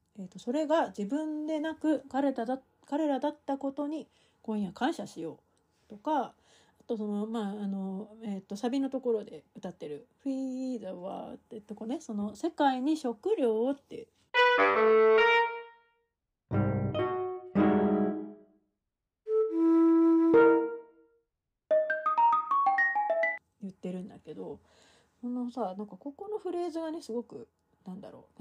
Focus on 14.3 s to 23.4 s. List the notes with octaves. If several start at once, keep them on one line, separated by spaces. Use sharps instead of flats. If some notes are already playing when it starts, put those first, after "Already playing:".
B4
G2
A3
A#4
C2 G#2 G3
F#4 D#5
G3 G#3 D#4 E4 F#4
A4
E4
A#4
D#5
G6
D#6
A#5
D#6
C#6
G5
A#6
G#5
E5
B6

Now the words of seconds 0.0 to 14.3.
えーと、それが自分でなく彼らだ彼らだったことに今夜感謝しようとか あとそのまああの、えーと、サビのところで歌ってる「Feed the world」ってとこねその世界に食料をって